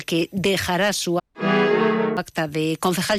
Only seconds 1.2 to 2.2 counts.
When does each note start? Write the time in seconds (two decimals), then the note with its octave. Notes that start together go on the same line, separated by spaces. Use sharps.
1.40 E3 G3 B3 G#4
1.71 D#3 F#3 A3